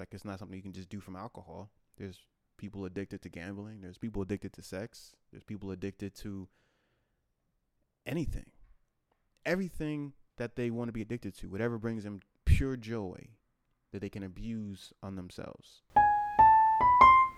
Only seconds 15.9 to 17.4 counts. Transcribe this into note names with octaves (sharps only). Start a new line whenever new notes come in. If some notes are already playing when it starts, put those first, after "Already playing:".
G#5
A5
B5
C6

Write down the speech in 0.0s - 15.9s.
Like it's not something you can just do from alcohol. There's people addicted to gambling, there's people addicted to sex, there's people addicted to anything. Everything that they want to be addicted to, whatever brings them pure joy that they can abuse on themselves.